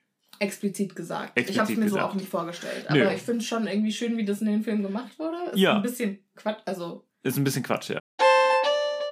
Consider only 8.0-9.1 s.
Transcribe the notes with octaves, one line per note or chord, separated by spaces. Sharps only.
C5 A5
D5